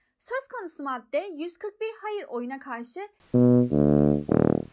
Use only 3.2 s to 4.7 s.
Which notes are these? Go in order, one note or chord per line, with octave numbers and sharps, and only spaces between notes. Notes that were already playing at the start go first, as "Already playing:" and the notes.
B2
D2
D#1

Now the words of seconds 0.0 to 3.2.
Söz konusu madde 141 hayır oyuna karşı